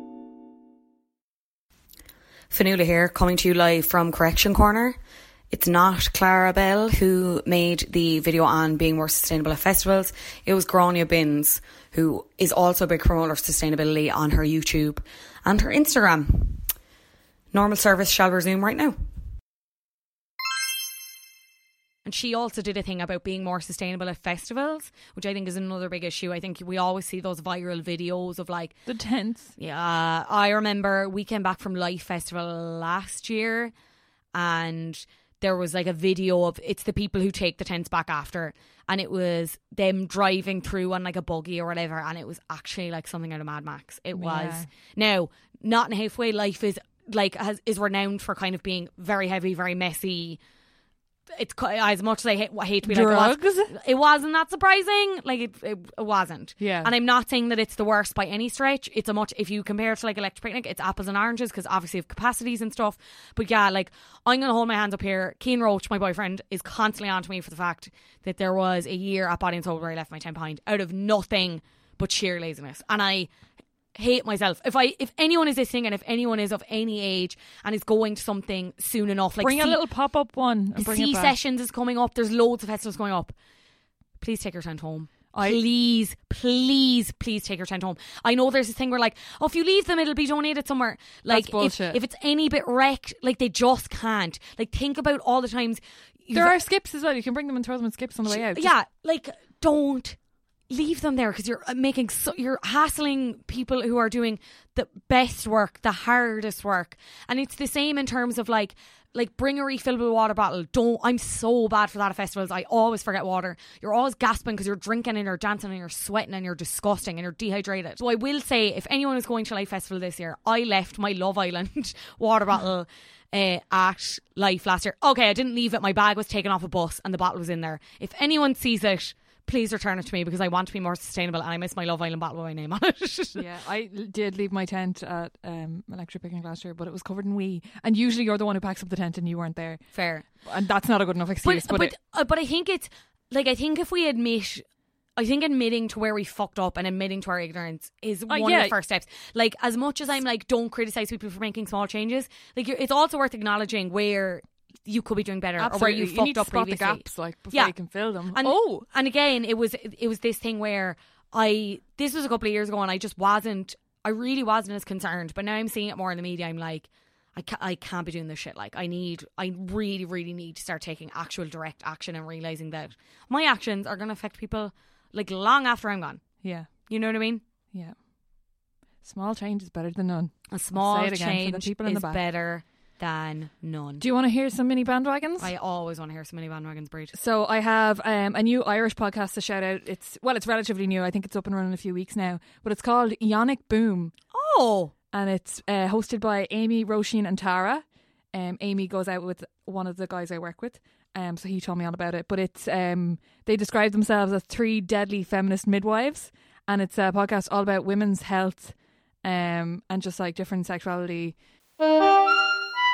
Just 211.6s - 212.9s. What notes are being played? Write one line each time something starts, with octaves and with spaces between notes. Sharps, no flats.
D#4
G4
F6
B5